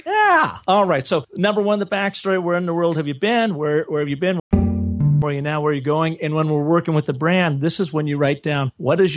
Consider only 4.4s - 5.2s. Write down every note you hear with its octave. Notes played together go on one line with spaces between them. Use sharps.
F2 G3 A#3
D3